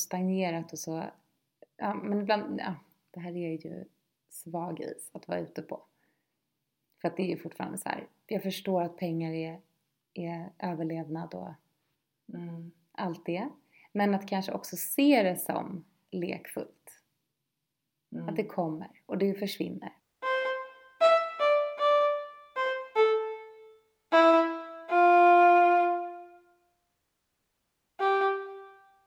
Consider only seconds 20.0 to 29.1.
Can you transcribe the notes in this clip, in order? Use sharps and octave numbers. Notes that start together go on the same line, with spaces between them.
C5
E5
D5
D5
C5
A4
E4
F4
G4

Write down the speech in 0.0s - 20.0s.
stagnerat och så... Ja, men ibland... Ja, det här är ju svag is att vara ute på. För att det är ju fortfarande så här. Jag förstår att pengar är, är överlevnad och Mm. allt det. Men att kanske också se det som lekfullt. Att det kommer och det försvinner